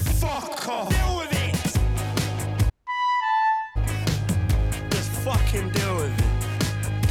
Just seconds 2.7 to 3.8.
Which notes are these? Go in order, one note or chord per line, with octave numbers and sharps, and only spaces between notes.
B5
A5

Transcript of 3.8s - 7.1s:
Just fucking deal with it.